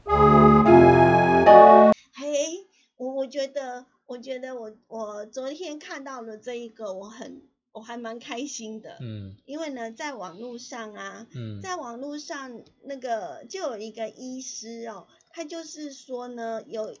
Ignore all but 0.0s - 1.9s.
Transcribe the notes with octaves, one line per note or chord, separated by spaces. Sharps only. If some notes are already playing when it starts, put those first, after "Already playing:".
D2 G#4
F2 C3 E4 F4 G#5
A3 F#4 D5 D#5 G#5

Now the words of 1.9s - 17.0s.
嘿，我我觉得，我觉得我我昨天看到了这一个，我很我还蛮开心的，嗯因为呢，在网络上啊，嗯，在网络上那个就有一个医师哦，他就是说呢，有